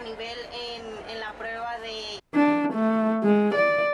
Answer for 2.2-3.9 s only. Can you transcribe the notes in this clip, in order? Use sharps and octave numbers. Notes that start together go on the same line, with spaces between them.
D4
A3
G#3
D5